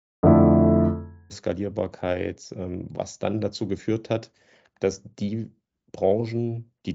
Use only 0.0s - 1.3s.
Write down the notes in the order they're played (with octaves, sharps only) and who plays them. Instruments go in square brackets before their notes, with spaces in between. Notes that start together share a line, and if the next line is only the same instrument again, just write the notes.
[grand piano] F2 D3 A3 E4